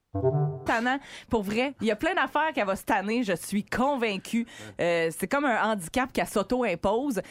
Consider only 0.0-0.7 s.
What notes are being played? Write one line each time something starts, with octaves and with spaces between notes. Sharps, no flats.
G2
C3
D3